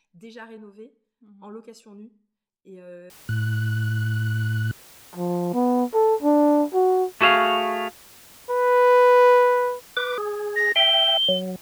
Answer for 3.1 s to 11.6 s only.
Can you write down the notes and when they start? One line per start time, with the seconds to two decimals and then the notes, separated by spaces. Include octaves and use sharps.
3.29 A2 F#6
5.16 F3
5.54 B3
5.94 A4
6.23 D4
6.74 F#4
7.21 A3 F#4 G#4 E5 F5
8.51 B4
9.97 B4 D6
10.18 G#4
10.56 A#6
10.76 E5 G5 G7
11.29 F#3